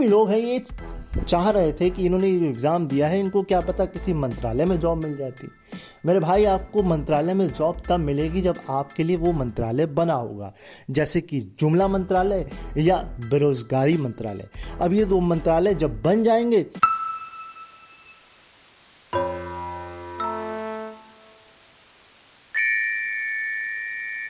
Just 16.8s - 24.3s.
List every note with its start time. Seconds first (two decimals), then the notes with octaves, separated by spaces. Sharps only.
16.83 E6
19.13 F2 C#5 B5
20.20 A3 A#5 E6
22.55 A6 A#6 C#7 D7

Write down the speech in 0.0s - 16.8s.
भी लोग हैं, ये चाह रहे थे कि इन्होंने ये एग्ज़ाम दिया है, इनको क्या पता किसी मंत्रालय में जॉब मिल जाती। मेरे भाई, आपको मंत्रालय में जॉब तब मिलेगी जब आपके लिए वो मंत्रालय बना होगा। जैसे कि जुमला मंत्रालय या बेरोजगारी मंत्रालय। अब ये दो मंत्रालय जब बन जाएँगे,